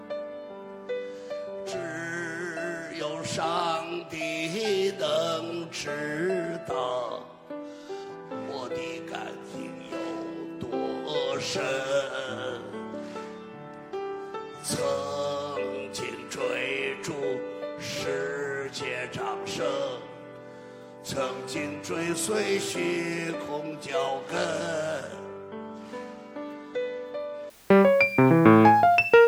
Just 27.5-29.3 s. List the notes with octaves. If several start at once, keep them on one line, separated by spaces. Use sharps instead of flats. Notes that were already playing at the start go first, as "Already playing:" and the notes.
G3
C#5
D7
C3
E3
A2
G#5
F5
E7
A#4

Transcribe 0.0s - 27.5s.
只有上帝能知道我的感情有多深。曾经追逐世界掌声，曾经追随虚空脚跟。